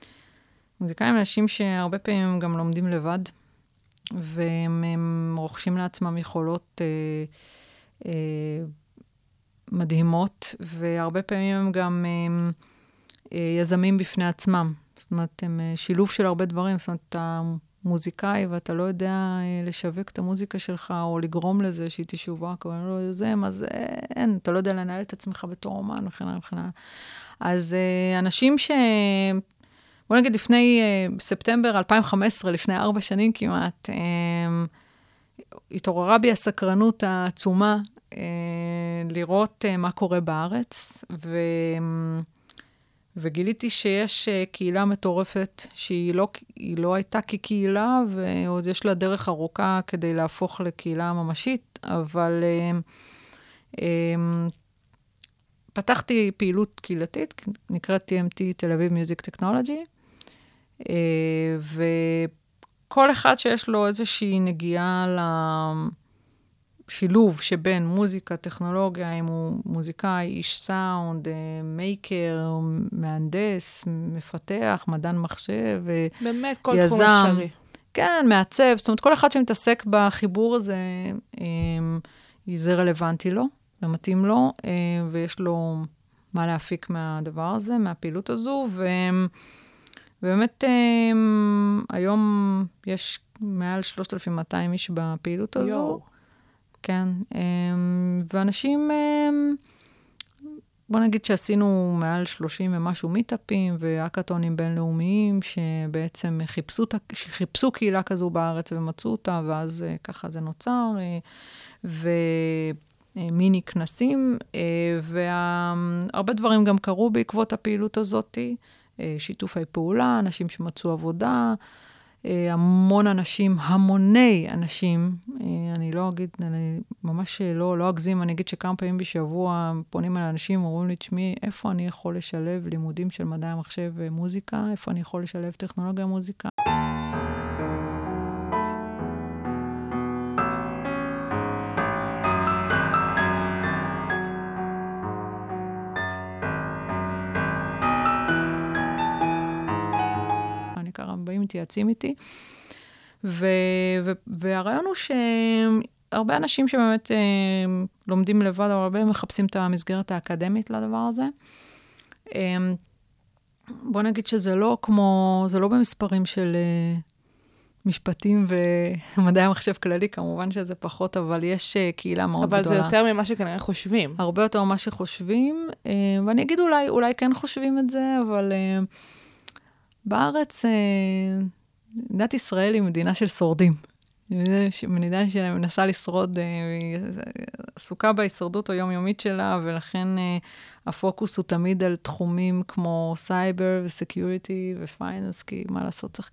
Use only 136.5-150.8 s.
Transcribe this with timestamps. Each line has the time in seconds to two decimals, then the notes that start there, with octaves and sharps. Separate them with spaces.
136.58 G#5
136.66 D#2 A5
137.12 E1
137.59 D#3
138.06 F#3
138.52 A3 B5
138.99 E2
139.45 B2
139.91 B2
140.38 A1 E6
140.85 C#4
141.31 G#2
141.77 A1
142.24 F#2 D#6
142.47 E6
142.70 G#1 F#6
142.94 E6
143.17 F#2 G#6
143.63 G#1 A6
144.10 F#3 G#6
144.56 F#3
145.03 G#2
145.49 F#3
145.96 F#2 A6
146.42 G#1
146.89 F#2
147.35 G#1
147.82 B1 D#6
148.05 E6
148.28 E3 F#6
148.75 B1 G#6
148.98 A5
149.21 E3 G#5
149.68 G#2
149.93 G#5
149.99 F#5
150.14 G#2
150.30 G#5